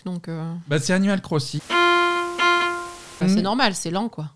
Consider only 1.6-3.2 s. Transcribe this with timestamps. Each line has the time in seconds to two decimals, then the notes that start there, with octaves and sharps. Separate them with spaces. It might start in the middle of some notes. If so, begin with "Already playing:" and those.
1.70 F4
2.38 F4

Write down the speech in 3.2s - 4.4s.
bah, c'est normal, c'est lent quoi.